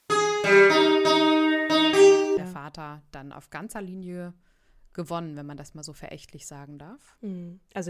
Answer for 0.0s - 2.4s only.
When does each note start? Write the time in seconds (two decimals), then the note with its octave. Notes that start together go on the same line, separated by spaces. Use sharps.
0.10 G#4
0.44 G3
0.70 D#4
1.05 D#4
1.70 D#4
1.93 G4